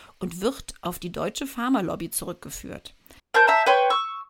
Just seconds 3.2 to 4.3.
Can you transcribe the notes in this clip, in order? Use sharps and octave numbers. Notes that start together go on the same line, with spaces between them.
A#4 C5 A5 G6
C5 E5 A5 A#5
B4 C#5 G5 C6
C#6 E6